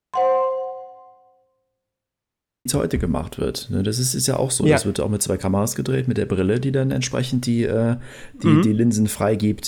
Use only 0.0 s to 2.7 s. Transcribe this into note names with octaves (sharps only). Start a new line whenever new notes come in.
C5 F#5 C6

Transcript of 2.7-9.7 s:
es heute gemacht wird. Ne, das ist, ist ja auch so. Ja. Das wird auch mit zwei Kameras gedreht, mit der Brille, die dann entsprechend die, äh, die, mhm. die Linsen freigibt,